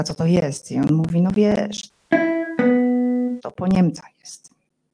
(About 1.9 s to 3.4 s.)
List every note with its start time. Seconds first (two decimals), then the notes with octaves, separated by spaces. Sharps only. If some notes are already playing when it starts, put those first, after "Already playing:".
2.12 E4
2.59 B3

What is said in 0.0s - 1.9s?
co to jest. I on mówi, no wiesz,